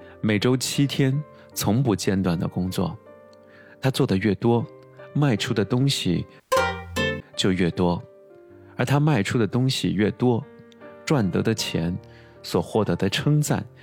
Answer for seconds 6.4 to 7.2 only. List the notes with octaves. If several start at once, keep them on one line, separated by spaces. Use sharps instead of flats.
C5
F2 G4 A#4
D3 G3 A#3 A4 C5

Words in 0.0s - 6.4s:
每周七天，从不间断的工作。他做的越多，卖出的东西